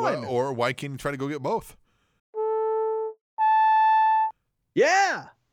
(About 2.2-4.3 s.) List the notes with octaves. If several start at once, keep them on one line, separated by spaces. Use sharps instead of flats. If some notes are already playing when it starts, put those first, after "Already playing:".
A4
A5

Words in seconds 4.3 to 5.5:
yeah,